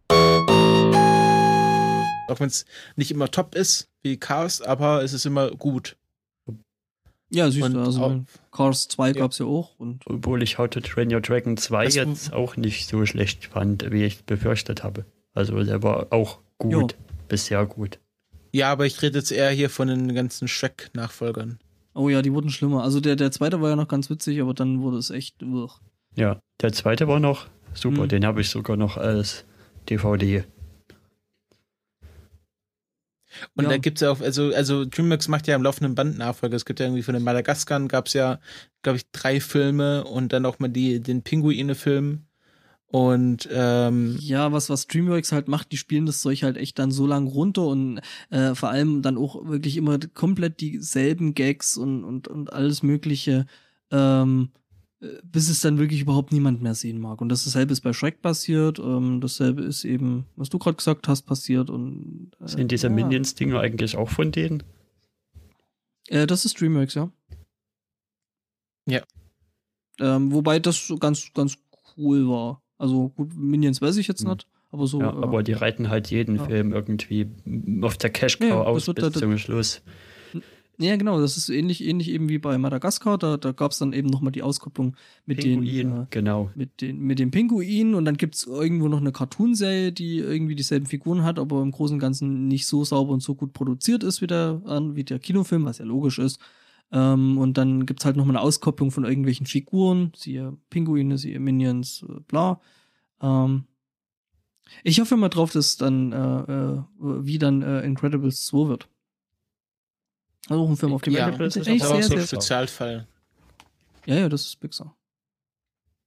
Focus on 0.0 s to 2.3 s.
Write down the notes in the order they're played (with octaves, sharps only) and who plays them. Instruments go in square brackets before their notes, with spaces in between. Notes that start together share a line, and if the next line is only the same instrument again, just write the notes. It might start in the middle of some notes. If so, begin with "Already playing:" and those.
[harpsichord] E2 [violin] C#6
[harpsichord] A1 [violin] A#5
[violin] G#5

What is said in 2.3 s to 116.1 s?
Auch wenn es nicht immer top ist, wie Cars, aber es ist immer gut. Ja, siehst Und du, also auch- Cars 2 Ja. gab's ja auch und Obwohl ich How to Train Your Dragon 2 Das- jetzt auch nicht so schlecht fand, wie ich befürchtet habe. Also der war auch gut, bis sehr gut. Ja, aber ich rede jetzt eher hier von den ganzen Shrek-Nachfolgern. oh ja, die wurden schlimmer. Also der, der zweite war ja noch ganz witzig, aber dann wurde es echt uch. Ja, der zweite war noch super, Mhm. den habe ich sogar noch als DVD. Und Ja. da gibt's ja auch, also, also DreamWorks macht ja im laufenden Band Nachfolge. Es gibt ja irgendwie von den Madagaskar gab's ja, glaube ich, drei Filme und dann auch mal die, den Pinguine-Film. Und ähm, Ja, was, was DreamWorks halt macht, die spielen das Zeug halt echt dann so lang runter und äh, vor allem dann auch wirklich immer komplett dieselben Gags und, und, und alles Mögliche, ähm, äh, bis es dann wirklich überhaupt niemand mehr sehen mag. Und das dasselbe ist bei Shrek passiert, ähm, dasselbe ist eben, was du gerade gesagt hast, passiert und äh, Sind diese ja. Minions-Dinger eigentlich auch von denen? Äh, das ist DreamWorks, ja. Ja. Ähm, wobei das so ganz, ganz cool war. Also gut, Minions weiß ich jetzt Hm. nicht, aber so. ja, äh, aber die reiten halt jeden ja. Film irgendwie auf der Cash-Cow Ja, das aus wird bis da- zum Schluss. Ja, genau, das ist ähnlich, ähnlich eben wie bei Madagaskar. Da, da gab es dann eben nochmal die Auskopplung mit den, Pinguin, äh, genau. mit den, mit den Pinguinen und dann gibt's irgendwo noch eine Cartoonserie, die irgendwie dieselben Figuren hat, aber im Großen und Ganzen nicht so sauber und so gut produziert ist wie der, wie der Kinofilm, was ja logisch ist. Ähm, und dann gibt's halt nochmal eine Auskopplung von irgendwelchen Figuren, siehe Pinguine, siehe Minions, äh, bla. Ähm, ich hoffe mal drauf, dass dann, äh, äh, wie dann äh, Incredibles 2 wird. Also auch ein Film, auf den ja, das ist echt auch sehr, so ein sehr, Spezialfall. ja, ja, das ist Pixar.